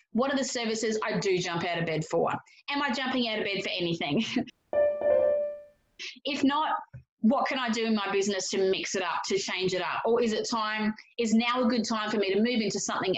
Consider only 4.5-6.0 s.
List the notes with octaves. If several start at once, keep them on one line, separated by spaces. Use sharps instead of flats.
D5
D5
C5
D5